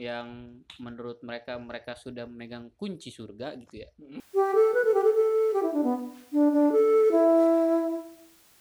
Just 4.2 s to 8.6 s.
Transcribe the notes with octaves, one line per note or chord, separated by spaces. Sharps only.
G4
A4
B4
A4
G4
A4
A4
G4
E4
D4
B3
D4
D4
A4
E4